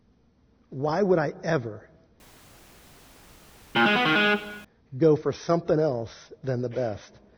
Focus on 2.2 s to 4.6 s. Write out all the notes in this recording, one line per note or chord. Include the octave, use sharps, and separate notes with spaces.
A#2
G#3
B3
D#3
G#3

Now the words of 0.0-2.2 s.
Why would I ever